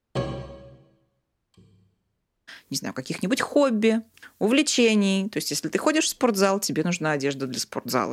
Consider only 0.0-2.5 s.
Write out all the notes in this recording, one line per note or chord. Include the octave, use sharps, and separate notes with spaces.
C2 B2 C#5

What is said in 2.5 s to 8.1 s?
не знаю, каких-нибудь хобби, увлечений. То есть, если ты ходишь в спортзал, тебе нужна одежда для спортзала.